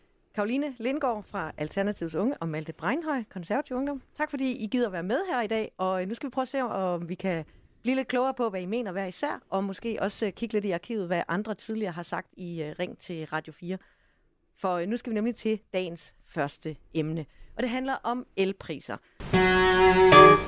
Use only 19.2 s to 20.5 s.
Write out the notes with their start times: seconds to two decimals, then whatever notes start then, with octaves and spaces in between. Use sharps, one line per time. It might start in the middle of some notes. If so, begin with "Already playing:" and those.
19.34 F#3
20.12 D#3 G#4 D5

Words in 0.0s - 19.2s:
Karoline Lindgaard fra Alternativs Unge og Malte Breinhøj, Konservativ Ungdom. Tak fordi I gider være med her i dag, og nu skal vi prøve at se, om vi kan blive lidt klogere på, hvad I mener hver især, og måske også øh, kigge lidt i arkivet, hvad andre tidligere har sagt i øh, Ring til Radio 4. For øh, nu skal vi nemlig til dagens første emne, og det handler om elpriser.